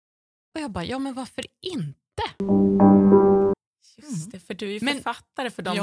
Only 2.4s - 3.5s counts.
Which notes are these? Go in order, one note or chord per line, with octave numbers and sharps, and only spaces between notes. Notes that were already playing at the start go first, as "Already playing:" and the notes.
Already playing: G3
G2
G2
G3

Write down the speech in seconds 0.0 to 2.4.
Och jag bara, ja men varför inte?